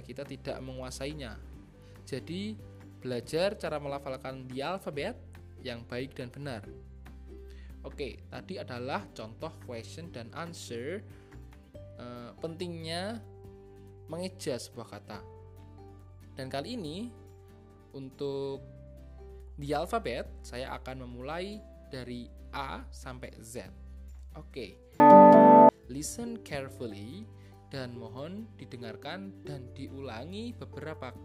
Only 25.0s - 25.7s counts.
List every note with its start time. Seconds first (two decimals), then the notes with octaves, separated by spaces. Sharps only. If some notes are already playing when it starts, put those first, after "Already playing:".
Already playing: D3 B3
25.10 G3
25.32 A3